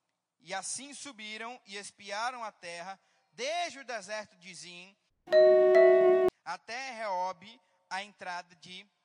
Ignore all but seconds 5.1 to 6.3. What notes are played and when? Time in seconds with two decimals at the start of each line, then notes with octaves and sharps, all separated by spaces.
5.33 F#4 D#5
5.75 E5